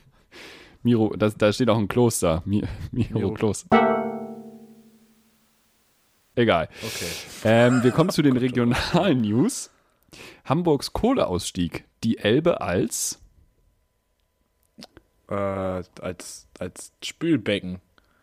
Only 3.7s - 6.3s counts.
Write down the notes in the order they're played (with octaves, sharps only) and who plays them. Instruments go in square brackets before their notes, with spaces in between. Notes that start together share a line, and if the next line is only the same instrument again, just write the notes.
[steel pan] A3 A#3 G4 E5 F#5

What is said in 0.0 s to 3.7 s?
Miro, das, da steht auch ein Kloster. Mi Miro, Miro- Kloster.